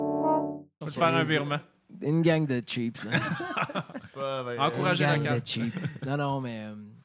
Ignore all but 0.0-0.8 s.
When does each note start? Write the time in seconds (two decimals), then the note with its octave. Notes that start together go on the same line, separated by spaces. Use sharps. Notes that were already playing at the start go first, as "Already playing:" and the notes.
Already playing: F#2 D3 A3
0.21 D#4